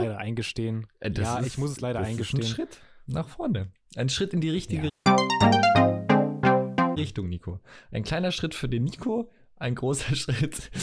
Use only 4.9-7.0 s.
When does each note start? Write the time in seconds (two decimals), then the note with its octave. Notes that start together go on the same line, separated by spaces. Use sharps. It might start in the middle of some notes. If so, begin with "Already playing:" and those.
5.06 C3 G3 C4 D6
5.18 C6
5.30 A#5
5.40 G#2 G3 A#3 A#5
5.52 G5
5.63 F5
5.75 G#2 F3 C4 D#5
6.09 D3 G#3 C4
6.43 C3 G3 C4
6.78 F3 C4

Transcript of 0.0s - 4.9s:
leider eingestehen. Äh, ja, ist- ich muss es leider das eingestehen. Ist ein Schritt nach vorne. Ein Schritt in die richtige Ja.